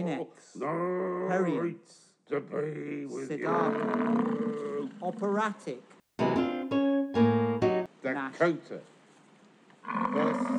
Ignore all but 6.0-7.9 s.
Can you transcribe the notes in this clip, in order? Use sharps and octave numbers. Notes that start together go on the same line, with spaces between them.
C3 E3 F#3 G#3 B3
C4 D4 F4
C#4 C#5
A2 A#3 G#5
F#3 D#4 F#4 G4